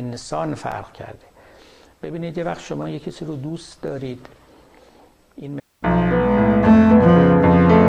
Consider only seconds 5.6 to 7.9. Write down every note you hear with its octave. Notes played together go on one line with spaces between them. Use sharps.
B1 F3
B3
G#3
A2
F2 A3
B3
F3
C#3
F2 F3
A3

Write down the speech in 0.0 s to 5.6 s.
انسان فرق کرده. ببینید یه وقت شما یه کسی رو دوست دارید. این